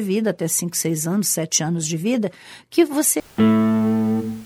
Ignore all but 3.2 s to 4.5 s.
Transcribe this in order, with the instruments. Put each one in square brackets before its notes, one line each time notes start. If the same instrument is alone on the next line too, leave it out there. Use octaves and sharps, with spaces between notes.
[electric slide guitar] A2 A3